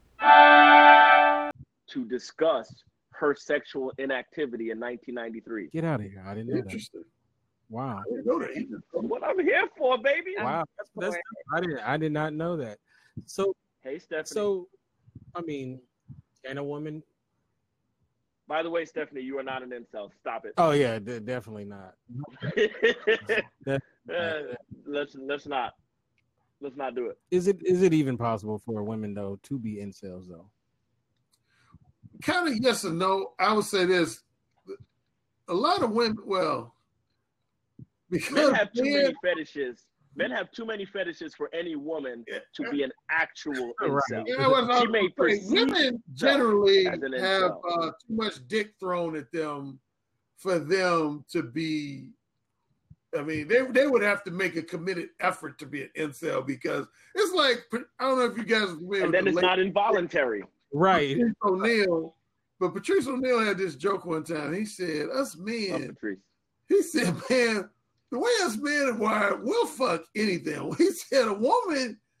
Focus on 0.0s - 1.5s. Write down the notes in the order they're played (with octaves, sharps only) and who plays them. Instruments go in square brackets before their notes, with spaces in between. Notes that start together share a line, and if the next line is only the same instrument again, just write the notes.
[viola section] D4 E5 F#5 G5 A5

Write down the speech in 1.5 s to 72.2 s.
to discuss her sexual inactivity in 1993. Get out of here! I didn't know that. Wow, I didn't know that That's what I'm here for, baby. Wow, that's, that's, I didn't. I did not know that. So, hey, Stephanie. So, I mean, can a woman? By the way, Stephanie, you are not an incel. Stop it. Oh yeah, d- definitely not. uh, let's let's not let's not do it. Is it is it even possible for women though to be incels though? kind of yes and no. I would say this: a lot of women. Well, because men have too men, many fetishes. Men have too many fetishes for any woman to be an actual incel. Yeah, she may women generally have uh, too much dick thrown at them for them to be. I mean, they they would have to make a committed effort to be an incel because it's like I don't know if you guys. And then it's not involuntary. Right. Patrice O'Neal, but Patrice O'Neal had this joke one time. He said, "Us men." Oh, he said, "Man, the way us men are wired, we'll fuck anything." He said, "A woman